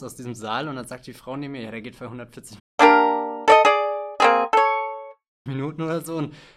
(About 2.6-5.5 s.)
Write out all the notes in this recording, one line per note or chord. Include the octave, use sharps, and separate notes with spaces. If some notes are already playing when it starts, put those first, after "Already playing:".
A#3 D4 G4 A#4
A4 D5 D#5
G#4 D5
A#3 C4 G#4
A4 C#5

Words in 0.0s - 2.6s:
aus diesem Saal und dann sagt die Frau neben mir, ja, der geht für 140